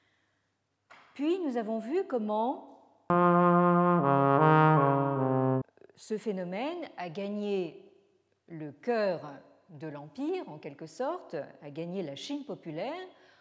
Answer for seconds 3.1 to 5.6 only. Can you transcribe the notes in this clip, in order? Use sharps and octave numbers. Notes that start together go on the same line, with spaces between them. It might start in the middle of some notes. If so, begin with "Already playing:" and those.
Already playing: F3
C#3
D#3
C#3
C3